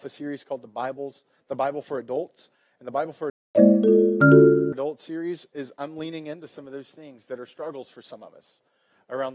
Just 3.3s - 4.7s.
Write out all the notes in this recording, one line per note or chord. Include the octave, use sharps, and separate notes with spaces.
G#3 A#3 E4 C5 D5 D#5
F4 A4
D3 C#4 D5 F6
F4 F#4 A4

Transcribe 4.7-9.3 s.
Adults series is I'm leaning into some of those things that are struggles for some of us around